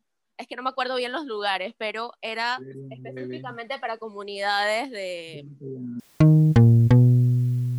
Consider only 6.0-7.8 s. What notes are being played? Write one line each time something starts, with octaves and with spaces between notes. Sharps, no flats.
D#3
A#2
B2